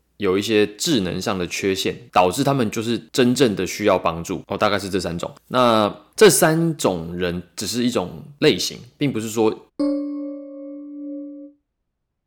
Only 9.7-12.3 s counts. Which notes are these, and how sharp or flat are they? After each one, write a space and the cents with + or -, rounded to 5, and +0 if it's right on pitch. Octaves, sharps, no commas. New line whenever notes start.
D4 -20 C#5 -30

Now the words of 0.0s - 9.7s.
有一些智能上的缺陷，导致他们就是真正的需要帮助哦，大概是这三种。那这三种人只是一种类型，并不是说